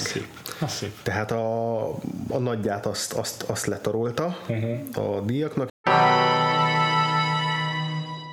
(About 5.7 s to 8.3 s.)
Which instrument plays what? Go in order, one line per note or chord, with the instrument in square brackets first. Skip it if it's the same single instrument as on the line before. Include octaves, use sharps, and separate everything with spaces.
[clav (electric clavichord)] B2 F#3 G4 [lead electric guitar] D#3 [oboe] A4 [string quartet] B5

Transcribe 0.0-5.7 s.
Szép. szép. Tehát a, a nagyját azt, azt, azt letarolta uh-huh. a díjaknak.